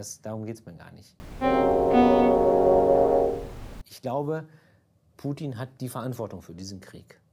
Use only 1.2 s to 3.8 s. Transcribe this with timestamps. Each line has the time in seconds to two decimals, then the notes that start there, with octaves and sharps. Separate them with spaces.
1.41 D#2 C#3 F#3 C4
1.92 B3